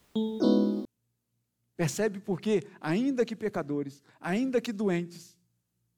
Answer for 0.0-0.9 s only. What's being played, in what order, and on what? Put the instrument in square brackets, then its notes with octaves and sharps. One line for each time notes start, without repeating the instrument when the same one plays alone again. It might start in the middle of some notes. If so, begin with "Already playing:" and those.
[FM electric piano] A3
G#3 B3 C#4 D#4 E4 F#4